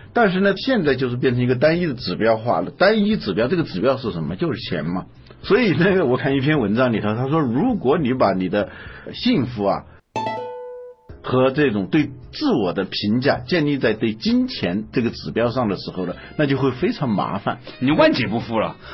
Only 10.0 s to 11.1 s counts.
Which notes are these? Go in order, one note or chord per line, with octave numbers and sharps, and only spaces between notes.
A5
E5
B4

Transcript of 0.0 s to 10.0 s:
但是呢，现在就是变成一个单一的指标化了。单一指标，这个指标是什么？就是钱嘛。所以那个，我看一篇文章里头，他说，如果你把你的幸福啊。